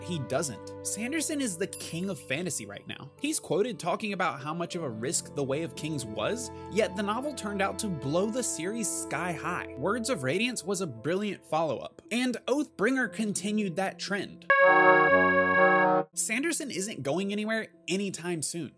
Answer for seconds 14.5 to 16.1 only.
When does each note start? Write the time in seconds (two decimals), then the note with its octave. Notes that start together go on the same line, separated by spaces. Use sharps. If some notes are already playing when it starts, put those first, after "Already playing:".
Already playing: C#5
14.60 D#3 F#3
15.07 F#2
15.54 D#3 F#3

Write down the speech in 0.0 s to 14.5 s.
he doesn't. Sanderson is the king of fantasy right now. He's quoted talking about how much of a risk The Way of Kings was, yet the novel turned out to blow the series sky high. Words of Radiance was a brilliant follow up, and Oathbringer continued that trend.